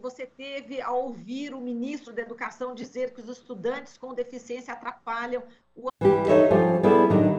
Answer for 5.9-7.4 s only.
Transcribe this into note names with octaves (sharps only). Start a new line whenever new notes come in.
E3 G3 G4
D#4 F#4 A4 C#5 D#5 E5
F3 G3 C#4 F4 G4 A4
G3 B3 E4 G#4 A4 D5
A2 D#3 F#3 G3 D4 D#4